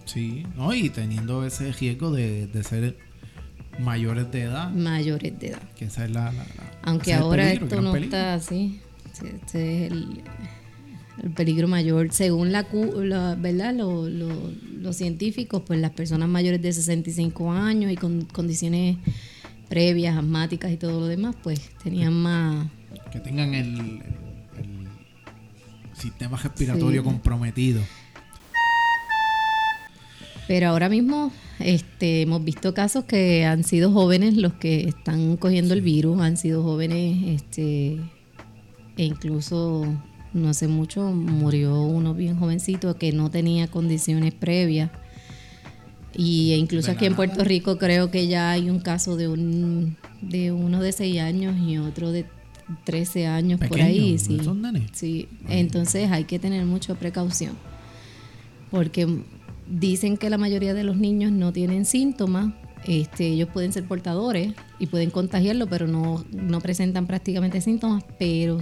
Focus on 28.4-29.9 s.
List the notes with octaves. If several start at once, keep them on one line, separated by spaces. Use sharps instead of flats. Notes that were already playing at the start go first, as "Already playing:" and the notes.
A#5
A5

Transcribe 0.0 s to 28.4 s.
Sí, no, y teniendo ese riesgo de, de ser mayores de edad, mayores de edad. que esa es la. la- la- Aunque ahora peligro, esto no peligro. está así. Ese es el, el peligro mayor. Según la, la- ¿verdad? Lo- lo- los científicos, pues las personas mayores de 65 años y con condiciones previas, asmáticas y todo lo demás, pues tenían más... Que tengan el, el- el sistema respiratorio Sí. comprometido.